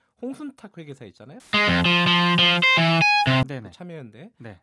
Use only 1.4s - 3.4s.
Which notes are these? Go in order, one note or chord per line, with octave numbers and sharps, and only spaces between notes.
G#3
F2
F3
F3
F3
C5
E3
G#5
C3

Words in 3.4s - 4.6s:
네네. 참여연대. 네.